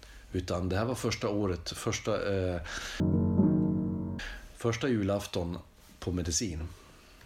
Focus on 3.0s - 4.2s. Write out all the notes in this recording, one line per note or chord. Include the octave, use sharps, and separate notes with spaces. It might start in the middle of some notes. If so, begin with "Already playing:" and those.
Already playing: F#1 F#2 D#3
F#1
F#2 D#3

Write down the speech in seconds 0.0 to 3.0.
Utan det här var första året, första, eh,